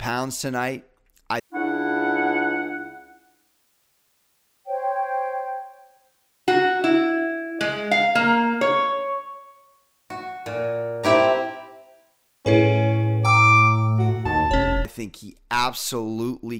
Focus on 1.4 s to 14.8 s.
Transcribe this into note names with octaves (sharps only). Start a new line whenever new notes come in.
C#2 D4 E4 F#5
C5 C#5 G5
F#4
E4
G#3
F5
A#3
C#5
F#4
A#2
C4 E4 G4 A#5
A2 C#4 E4 G#4 B4
G5 A#5 D6 E6
F#4
D#2 A5
F1 C#4 C#5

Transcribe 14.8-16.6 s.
think he absolutely